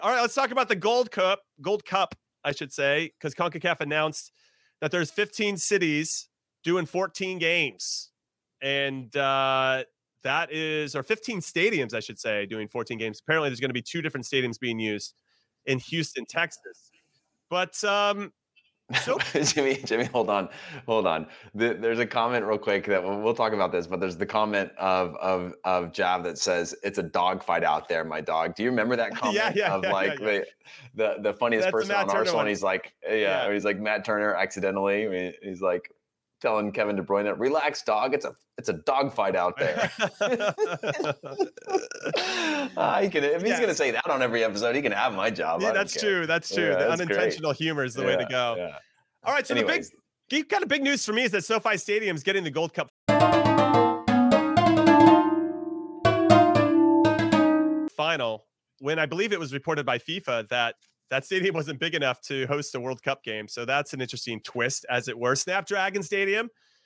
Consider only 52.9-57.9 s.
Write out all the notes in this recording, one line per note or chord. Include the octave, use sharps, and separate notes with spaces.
D4 E4
D#4 F4
D4 E4
C#4 D#4
C4 D4
A#3 C4
B3 C#4
C#4 D#4
F4
E4
D#4
D4 E4
E4
D#4 F4
E4 F#4
D#4 F4
D4 E4
D#4
E4
C#4 D#4